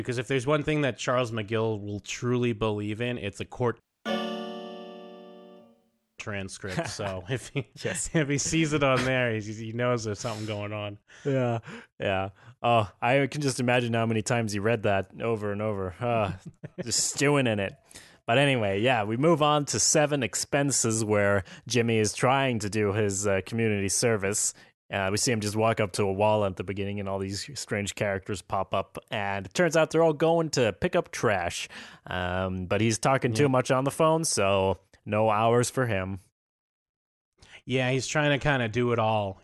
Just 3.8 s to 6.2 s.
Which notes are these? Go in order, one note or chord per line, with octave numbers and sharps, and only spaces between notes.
F#3 A3 A#3 D4 C#5